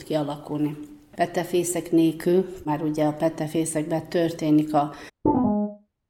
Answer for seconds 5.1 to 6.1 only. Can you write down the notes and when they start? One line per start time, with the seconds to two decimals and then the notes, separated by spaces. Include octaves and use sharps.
5.25 D4
5.35 B3
5.44 G#3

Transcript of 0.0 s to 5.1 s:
kialakulni. Petefészek nélkül, már ugye a petefészekben történik a